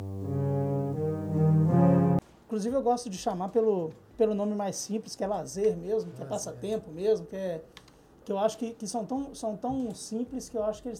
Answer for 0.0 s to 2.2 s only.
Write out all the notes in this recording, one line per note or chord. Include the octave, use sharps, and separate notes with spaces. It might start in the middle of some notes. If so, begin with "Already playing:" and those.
Already playing: G2
C#3
G2 D#3
D#3
C#3 F3